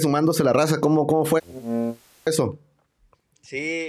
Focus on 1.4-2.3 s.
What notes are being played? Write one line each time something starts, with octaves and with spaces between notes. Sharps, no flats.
F2
C3
A#2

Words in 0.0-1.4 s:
sumándose la raza. ¿Cómo, cómo fue